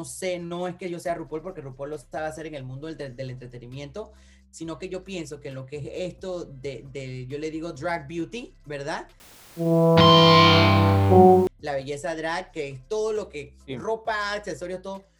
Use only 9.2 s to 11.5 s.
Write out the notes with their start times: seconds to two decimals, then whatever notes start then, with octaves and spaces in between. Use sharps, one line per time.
9.59 E3
9.97 G2 C6
11.10 F#3